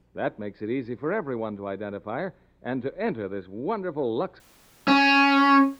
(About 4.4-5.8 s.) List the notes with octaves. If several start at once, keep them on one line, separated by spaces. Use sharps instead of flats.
C#4